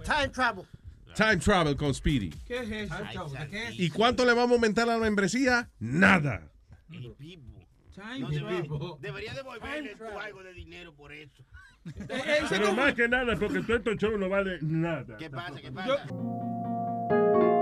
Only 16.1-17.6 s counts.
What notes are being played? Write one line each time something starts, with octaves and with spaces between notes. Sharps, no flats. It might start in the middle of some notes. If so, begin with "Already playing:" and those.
Already playing: A#2 F#3 C4
A#3
A#3
A#3
A#3
G#3 A#3 G#4
A#3 F#4
F4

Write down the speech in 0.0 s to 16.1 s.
Time Travel. Time Travel con Speedy. ¿Qué es eso? ¿Qué es? ¿Y cuánto le vamos a aumentar a la membresía? Nada. Time No, Travel. debería, debería devolverle tú algo de dinero por eso. Pero más que nada, porque todo estos shows no vale nada. ¿Qué pasa? ¿Qué Yo, pasa?